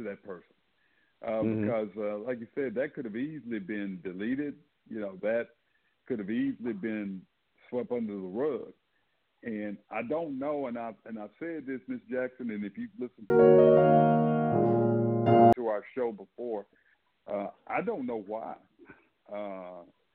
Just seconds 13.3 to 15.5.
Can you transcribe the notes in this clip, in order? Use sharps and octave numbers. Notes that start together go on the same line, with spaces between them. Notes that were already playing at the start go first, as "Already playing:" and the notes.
Already playing: D#3 A#3 F#4 A#4
C#5
D#5
D#3 A#3 F5
A#2 G#3
A#2 G#3 F5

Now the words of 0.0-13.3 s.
that person uh, Mhm. because, uh, like you said, that could have easily been deleted. You know, that could have easily been swept under the rug. And I don't know, and I and I said this, Miss Jackson, and if you've listened